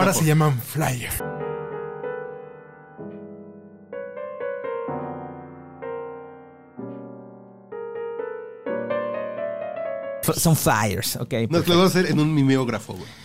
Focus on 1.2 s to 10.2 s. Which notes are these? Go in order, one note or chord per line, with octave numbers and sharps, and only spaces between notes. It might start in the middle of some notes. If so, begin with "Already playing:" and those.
Already playing: D#2 D3 G3 B3 A4 B4
G#4 A#4
G#4 A#4
A4 B4
G2 E3 G#3
B4 C#5
C5 D5
B4 C#5
A#4 C5
F2 D3 F#3 B3
A#4 C5
B2 G3 A#3 C#4
G#4 A#4
G#4 A#4
A4 B4
A#2 G3 A#3 D4 B4 C#5
C5 D5
C#5 D#5
D5 E5
D#5 F5
E5
C#5 D#5
C#5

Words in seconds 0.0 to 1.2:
Ahora se llaman flyers.